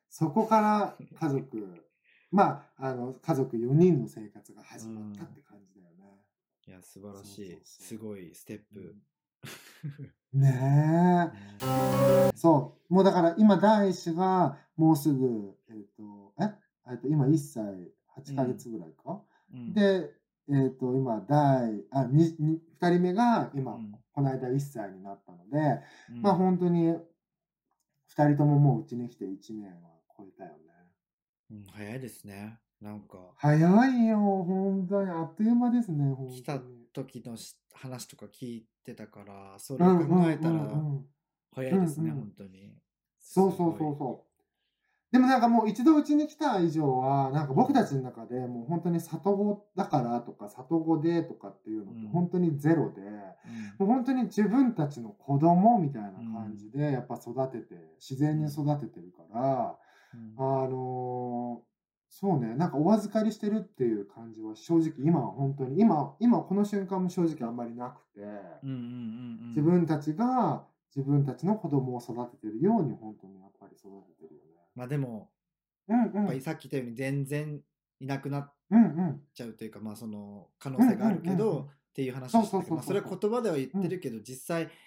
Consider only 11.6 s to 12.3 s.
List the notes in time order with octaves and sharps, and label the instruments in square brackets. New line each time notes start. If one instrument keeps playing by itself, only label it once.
[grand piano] C3 [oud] C4
[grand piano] G3 C#4
[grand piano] C3 [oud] C#4
[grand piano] G3 C#4 [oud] C4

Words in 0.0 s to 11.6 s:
そこから家族、まあ、あの、家族4人の生活が始まったって感じだよね。いや、素晴らしい。そうそうそうすごいステップ。ねえ。